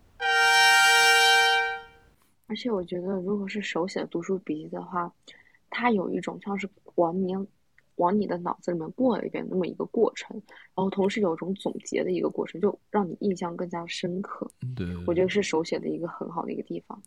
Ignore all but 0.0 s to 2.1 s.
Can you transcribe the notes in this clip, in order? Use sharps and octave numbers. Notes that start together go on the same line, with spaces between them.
A#4 G5